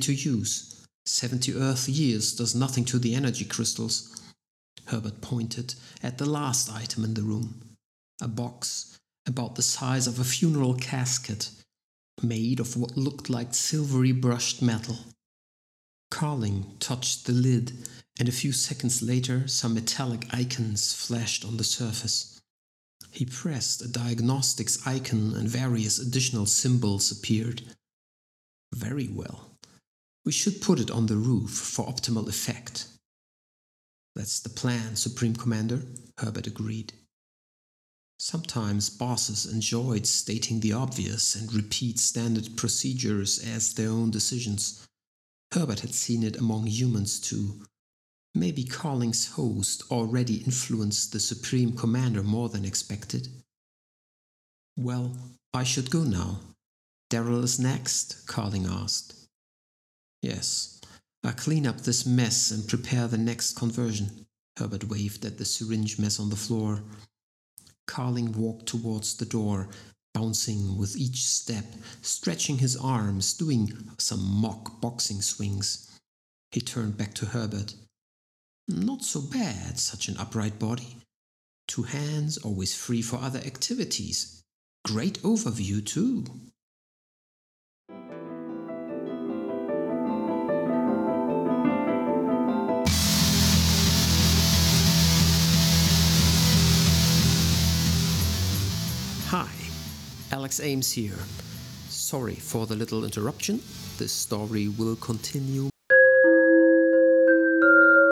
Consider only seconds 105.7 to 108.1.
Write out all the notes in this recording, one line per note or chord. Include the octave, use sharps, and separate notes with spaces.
C5 G#6
E4
C5
C5
E4 G6
C#5 F6
C#5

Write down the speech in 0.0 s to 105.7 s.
to use 70 Earth years does nothing to the energy crystals. Herbert pointed at the last item in the room a box about the size of a funeral casket, made of what looked like silvery brushed metal. Carling touched the lid, and a few seconds later, some metallic icons flashed on the surface. He pressed a diagnostics icon, and various additional symbols appeared. Very well. We should put it on the roof for optimal effect. That's the plan, Supreme Commander, Herbert agreed. Sometimes bosses enjoyed stating the obvious and repeat standard procedures as their own decisions. Herbert had seen it among humans too. Maybe Carling's host already influenced the Supreme Commander more than expected. Well, I should go now. Daryl is next, Carling asked. Yes, I'll clean up this mess and prepare the next conversion. Herbert waved at the syringe mess on the floor. Carling walked towards the door, bouncing with each step, stretching his arms, doing some mock boxing swings. He turned back to Herbert. Not so bad, such an upright body. Two hands, always free for other activities. Great overview, too. Hi, Alex Ames here. Sorry for the little interruption. The story will continue